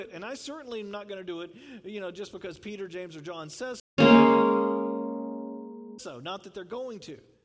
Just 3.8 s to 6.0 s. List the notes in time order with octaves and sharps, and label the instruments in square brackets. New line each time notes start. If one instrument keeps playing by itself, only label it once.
[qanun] G#3 A#3 C#4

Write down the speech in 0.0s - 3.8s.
it, and I certainly am not going to do it, you know, just because Peter, James, or John says